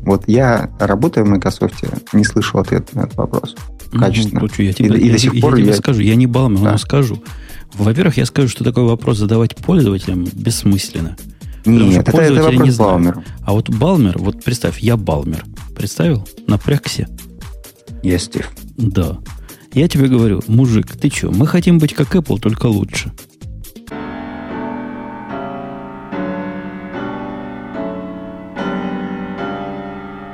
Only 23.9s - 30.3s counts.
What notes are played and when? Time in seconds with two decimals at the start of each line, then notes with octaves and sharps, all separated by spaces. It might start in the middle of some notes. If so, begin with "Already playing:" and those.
Already playing: E1 D2 D3 A3
24.49 E1 E2 B2 A3 D4
25.29 E2 C#3 G3 C#4 E4
26.12 A1 G2 D3 F#3
26.93 C#2 B2 G3 D4
27.74 F#2 D3 A3 C#4 E4
28.56 F#1 F#2 D3 G3 B3
29.38 C#2 C#3 G3 D4